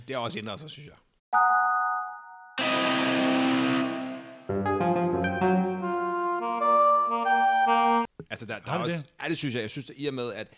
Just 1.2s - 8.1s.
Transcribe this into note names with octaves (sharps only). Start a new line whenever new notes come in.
F#5 G#5 A#5 D#6 F#6
C4 E4 D#5
G2
G#4
F3
F3
F#2
G5
F#3
F4
A#3
D5
A#3
G5
A#3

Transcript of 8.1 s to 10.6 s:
Altså, der, der Har er det også, det? Ja, det synes jeg. Jeg synes, i og med, at...